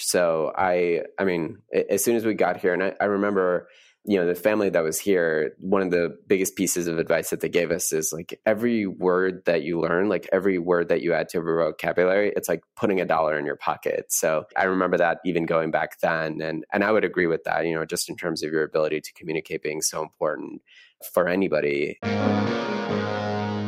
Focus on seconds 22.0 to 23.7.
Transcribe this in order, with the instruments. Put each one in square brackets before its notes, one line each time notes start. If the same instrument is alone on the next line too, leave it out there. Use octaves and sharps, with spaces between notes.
[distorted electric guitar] G#2 [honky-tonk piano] A#3
[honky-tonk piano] C#4
G#3 B3
[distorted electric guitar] A#2 [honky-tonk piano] A#3
[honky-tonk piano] G#3
[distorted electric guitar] G#2 [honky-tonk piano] G#3